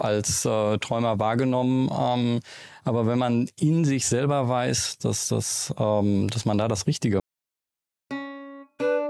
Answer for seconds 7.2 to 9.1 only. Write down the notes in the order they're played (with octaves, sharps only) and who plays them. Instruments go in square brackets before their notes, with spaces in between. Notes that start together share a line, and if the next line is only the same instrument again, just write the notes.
[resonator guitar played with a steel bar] C#4
[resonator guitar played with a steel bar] D4 [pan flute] B4